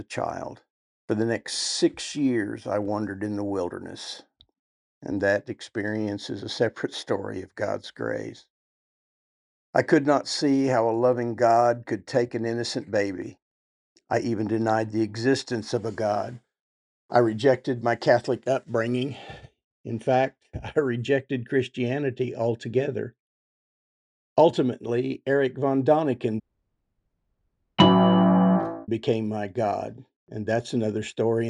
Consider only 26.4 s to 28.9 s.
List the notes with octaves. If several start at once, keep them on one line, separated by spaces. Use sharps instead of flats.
A1 F#3 F#4 G#5 B5